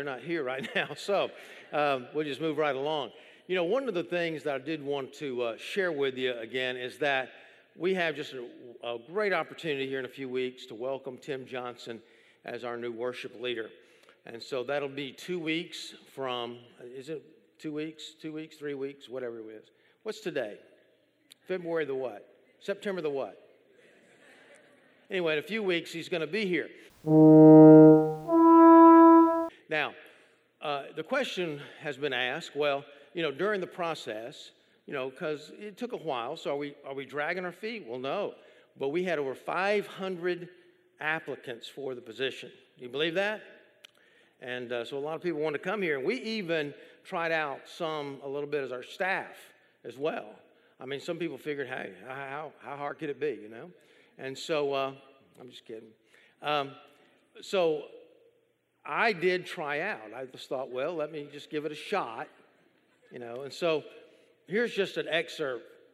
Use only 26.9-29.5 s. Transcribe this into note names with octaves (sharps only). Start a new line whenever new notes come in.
D#3
E4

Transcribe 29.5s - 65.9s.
Now, uh, the question has been asked well, you know, during the process, you know, because it took a while, so are we, are we dragging our feet? Well, no. But we had over 500 applicants for the position. Do you believe that? And uh, so a lot of people wanted to come here, and we even tried out some a little bit as our staff as well. I mean, some people figured, hey, how, how hard could it be, you know? And so, uh, I'm just kidding. Um, so I did try out. I just thought, well, let me just give it a shot, you know? And so here's just an excerpt